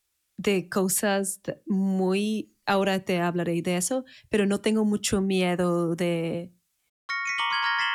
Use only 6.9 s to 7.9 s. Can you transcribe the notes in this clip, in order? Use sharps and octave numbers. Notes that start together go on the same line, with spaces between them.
C#6 F6 A#6 C#7
B6 C#7 D#7
A#5 C#6 D6 C#7 F#7 G7
C6 F6 G#6 F#7 G7
A#5 C#6 F6 G#6 A#6 G7
A6 B6 C7 E7 F#7 G7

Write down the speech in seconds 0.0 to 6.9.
de cosas muy... Ahora te hablaré de eso, pero no tengo mucho miedo de...